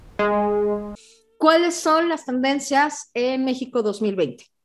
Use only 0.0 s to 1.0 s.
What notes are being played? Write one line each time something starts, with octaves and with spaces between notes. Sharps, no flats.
G#3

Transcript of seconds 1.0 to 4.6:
¿Cuáles son las tendencias en México 2020?